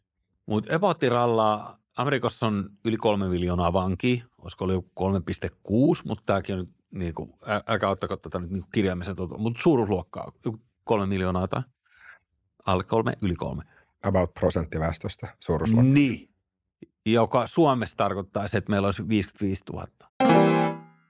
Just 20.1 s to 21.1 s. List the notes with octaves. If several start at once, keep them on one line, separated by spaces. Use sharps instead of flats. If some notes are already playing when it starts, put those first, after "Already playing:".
E3 G3 A#3 C4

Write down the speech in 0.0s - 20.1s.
Mutta Epotiralla Amerikassa on yli kolme miljoonaa vankia, olisiko ollut joku 3,6, mutta tämäkin on nyt, niin kuin, älkää ottako tätä nyt niin kirjaimisen totuutta, mutta suuruusluokkaa, joku kolme miljoonaa tai alle kolme, yli kolme. About prosentti väestöstä suuruusluokka. Niin. Joka Suomessa tarkoittaa se, että meillä olisi 55 000